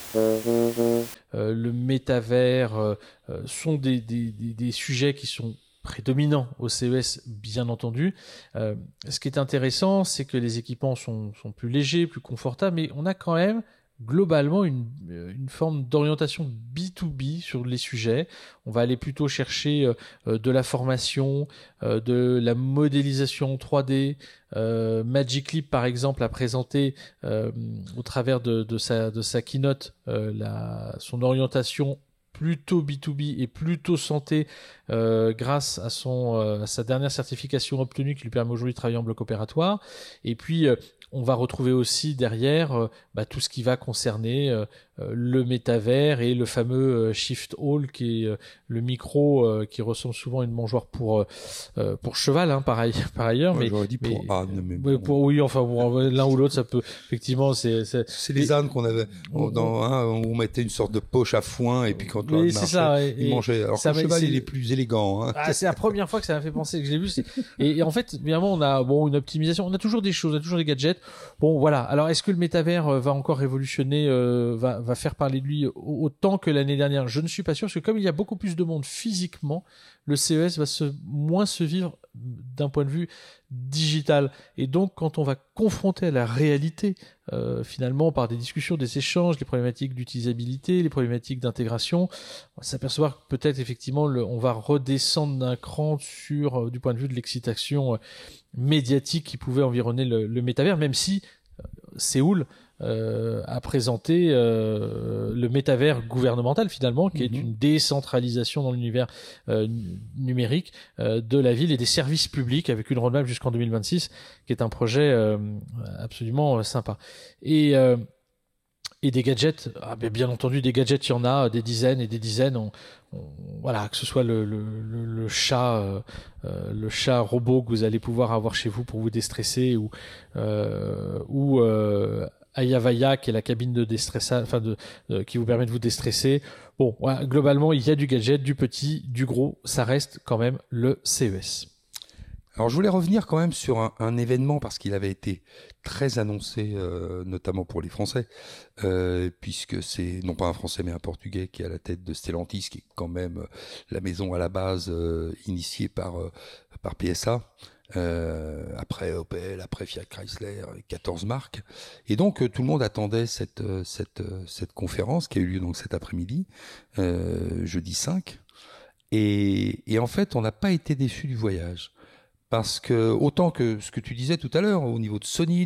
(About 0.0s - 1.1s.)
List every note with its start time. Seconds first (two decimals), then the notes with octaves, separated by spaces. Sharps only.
0.15 A2
0.45 A#2
0.77 A#2